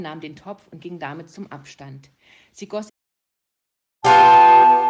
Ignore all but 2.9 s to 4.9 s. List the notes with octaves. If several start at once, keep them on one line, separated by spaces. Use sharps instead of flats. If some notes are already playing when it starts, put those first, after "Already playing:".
B3 F4 G4 A5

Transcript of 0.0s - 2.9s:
nahm den Topf und ging damit zum Abstand. Sie goss